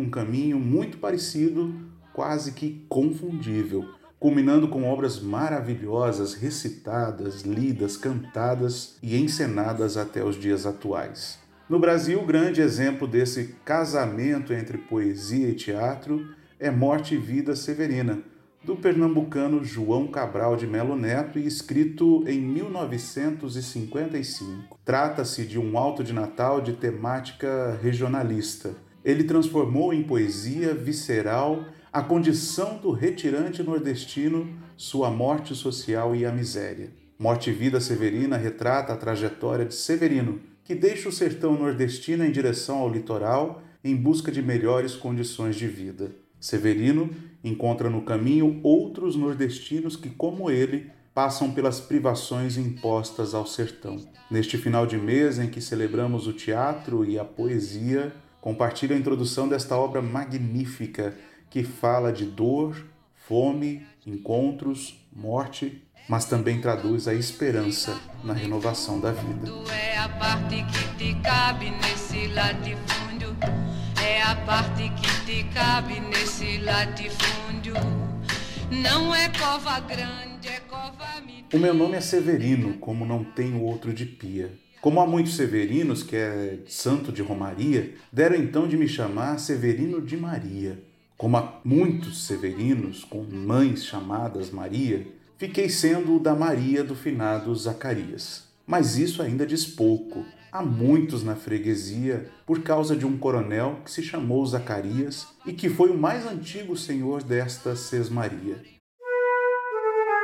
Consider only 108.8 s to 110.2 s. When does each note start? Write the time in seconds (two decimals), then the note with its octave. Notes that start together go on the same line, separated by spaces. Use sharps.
109.01 B4
109.71 A4
109.82 A4
109.94 A4
110.06 G#4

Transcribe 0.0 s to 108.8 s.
um caminho muito parecido, quase que confundível, culminando com obras maravilhosas recitadas, lidas, cantadas e encenadas até os dias atuais. No Brasil, o grande exemplo desse casamento entre poesia e teatro é Morte e Vida Severina, do pernambucano João Cabral de Melo Neto e escrito em 1955. Trata-se de um alto de Natal de temática regionalista. Ele transformou em poesia visceral a condição do retirante nordestino, sua morte social e a miséria. Morte e Vida Severina retrata a trajetória de Severino, que deixa o sertão nordestino em direção ao litoral em busca de melhores condições de vida. Severino encontra no caminho outros nordestinos que, como ele, passam pelas privações impostas ao sertão. Neste final de mês em que celebramos o teatro e a poesia, compartilho a introdução desta obra magnífica que fala de dor, fome, encontros, morte, mas também traduz a esperança na renovação da vida. É a parte que te cabe nesse latifúndio. É a parte que te cabe nesse latifúndio. Não é cova grande, é cova O meu nome é Severino, como não tenho outro de pia. Como há muitos Severinos, que é santo de Romaria, deram então de me chamar Severino de Maria. Como há muitos Severinos com mães chamadas Maria, fiquei sendo o da Maria do finado Zacarias. Mas isso ainda diz pouco. Há muitos na freguesia por causa de um coronel que se chamou Zacarias e que foi o mais antigo senhor desta Sesmaria.